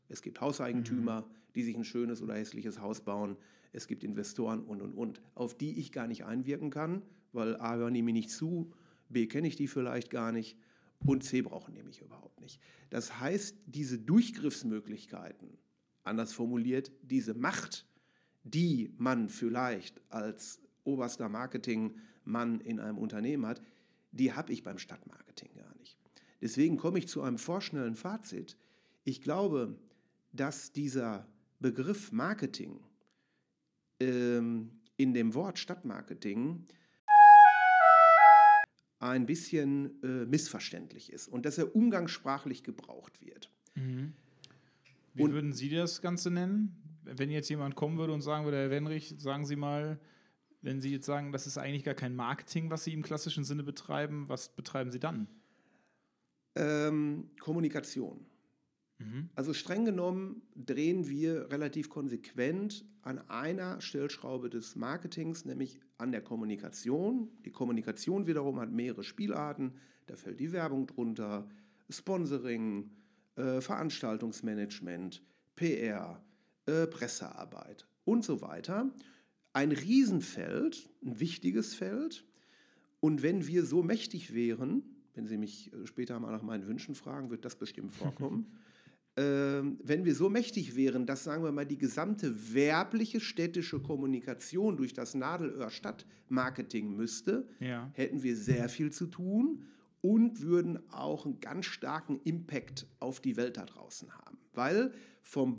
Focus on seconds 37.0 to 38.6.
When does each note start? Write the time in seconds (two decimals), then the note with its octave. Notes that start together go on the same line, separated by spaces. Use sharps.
37.09 G#5
37.45 F#5
37.81 E5
38.18 G#5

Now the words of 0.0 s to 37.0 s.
Es gibt Hauseigentümer, mhm. die sich ein schönes oder hässliches Haus bauen. Es gibt Investoren und, und, und, auf die ich gar nicht einwirken kann, weil A, hören die mir nicht zu, B, kenne ich die vielleicht gar nicht und C, brauchen die mich überhaupt nicht. Das heißt, diese Durchgriffsmöglichkeiten, anders formuliert, diese Macht, die man vielleicht als oberster Marketingmann in einem Unternehmen hat, die habe ich beim Stadtmarketing gar nicht. Deswegen komme ich zu einem vorschnellen Fazit. Ich glaube, dass dieser Begriff Marketing ähm, in dem Wort Stadtmarketing